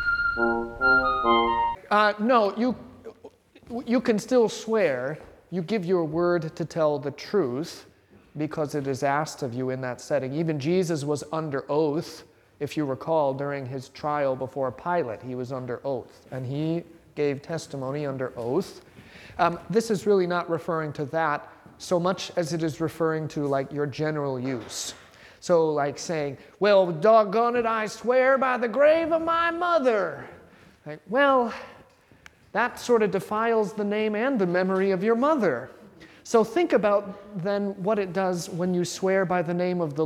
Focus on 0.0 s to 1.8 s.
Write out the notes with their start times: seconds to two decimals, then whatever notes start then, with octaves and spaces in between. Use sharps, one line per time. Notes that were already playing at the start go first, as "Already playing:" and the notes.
Already playing: F6
0.37 A#2
0.81 C3 F6
1.02 D#6
1.23 A#2 C6
1.46 A#5